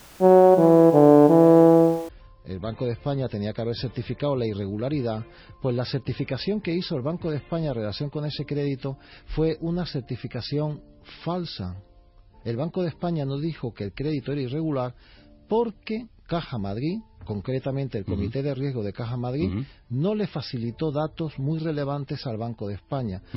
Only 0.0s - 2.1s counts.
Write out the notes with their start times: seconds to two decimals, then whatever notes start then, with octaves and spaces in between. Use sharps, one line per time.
0.21 F#3
0.57 E3
0.93 D3
1.29 E3